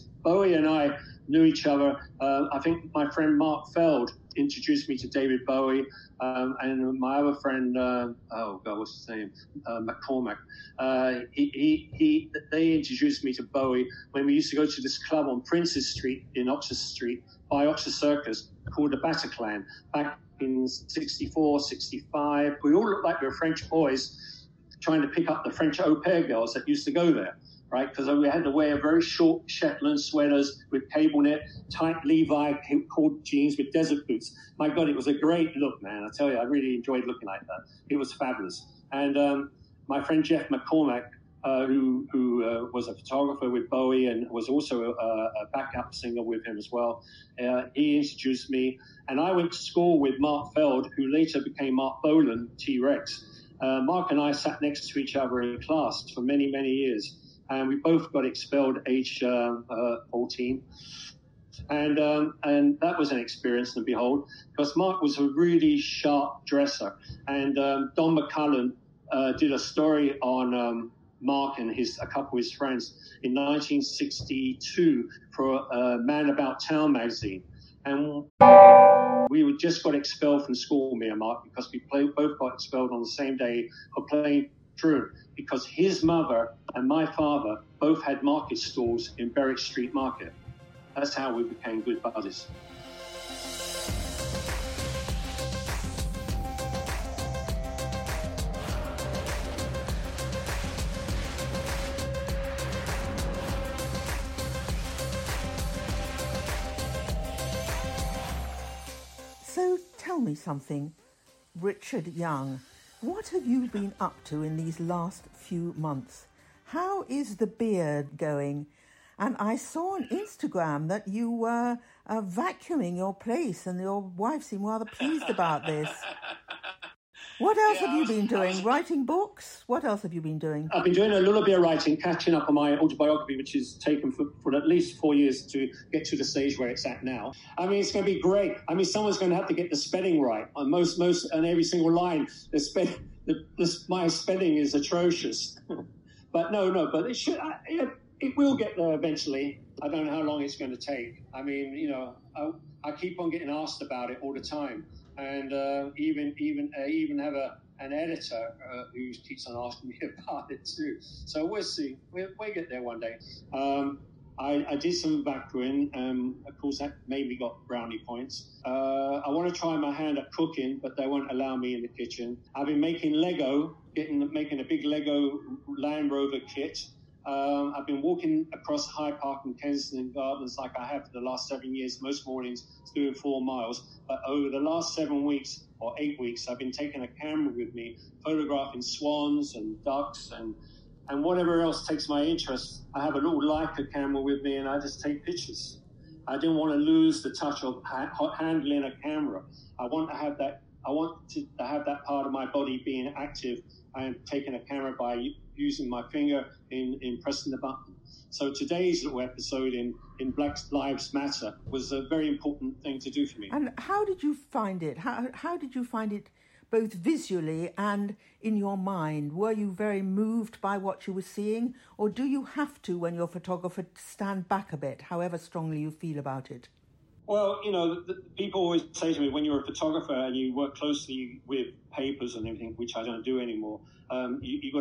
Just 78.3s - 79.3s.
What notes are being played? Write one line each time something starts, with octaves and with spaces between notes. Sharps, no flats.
B3 C5 D5 G5 G#5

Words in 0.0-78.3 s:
Bowie and I knew each other. Uh, I think my friend Mark Feld introduced me to David Bowie, um, and my other friend, uh, oh God, what's his name, uh, MacCormack. Uh, he, he, he, they introduced me to Bowie when we used to go to this club on Princes Street in Oxford Street by Oxford Circus called the Bataclan back in 64, 65. We all looked like we were French boys trying to pick up the French au pair girls that used to go there right? Because we had to wear very short Shetland sweaters with cable knit, tight Levi cord jeans with desert boots. My God, it was a great look, man. I tell you, I really enjoyed looking like that. It was fabulous. And um, my friend Geoff MacCormack, uh, who who uh, was a photographer with Bowie and was also a, a backup singer with him as well. Uh, he introduced me, and I went to school with Mark Feld, who later became Marc Bolan T Rex. Uh, Mark and I sat next to each other in class for many many years and we both got expelled age uh, uh, 14. And um, and that was an experience to behold because Mark was a really sharp dresser, and um, Don McCullin uh, did a story on um, Mark and his a couple of his friends in 1962 for uh, Man About Town magazine, and